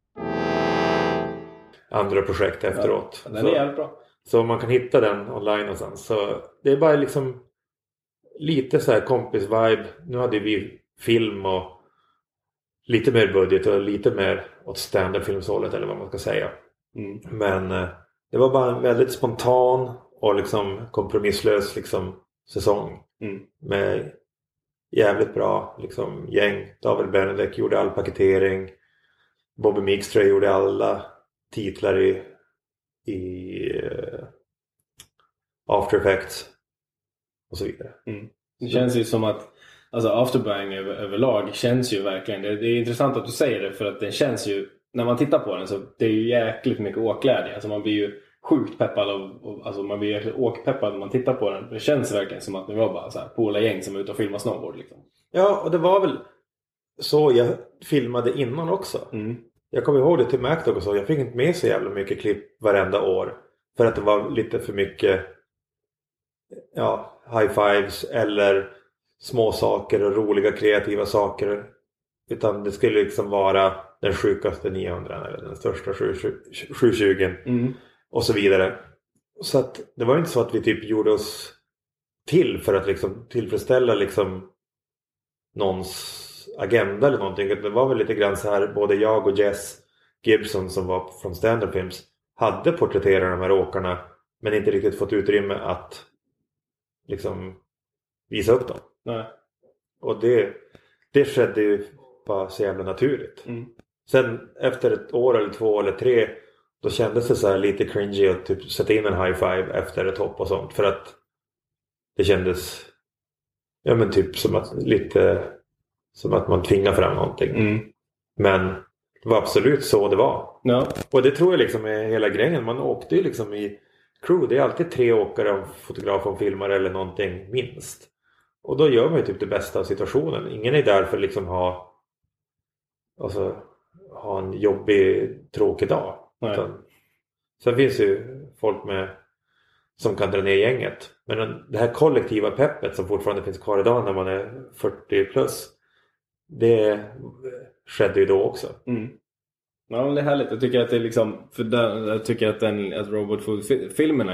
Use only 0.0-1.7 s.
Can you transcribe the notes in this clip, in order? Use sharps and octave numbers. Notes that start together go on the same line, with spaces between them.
B1 E2 C3 A3 G4 G#4